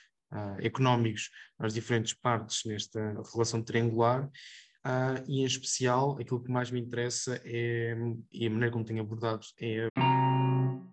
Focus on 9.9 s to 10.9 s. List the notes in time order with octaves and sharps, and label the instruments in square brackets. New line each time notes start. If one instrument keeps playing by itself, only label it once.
[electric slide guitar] C3 F#3 A#5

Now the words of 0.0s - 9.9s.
uh, económicos às diferentes partes nesta relação triangular, uh, e em especial aquilo que mais me interessa é, e a maneira como tenho abordado, é a